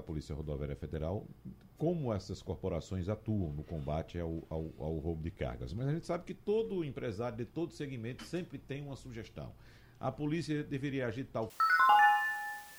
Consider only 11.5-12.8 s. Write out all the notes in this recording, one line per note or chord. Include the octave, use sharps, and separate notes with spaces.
E6
F#6
C6
G#5
A6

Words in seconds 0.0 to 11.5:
Polícia Rodoviária Federal como essas corporações atuam no combate ao, ao, ao roubo de cargas. Mas a gente sabe que todo empresário de todo segmento sempre tem uma sugestão. A polícia deveria agir de tal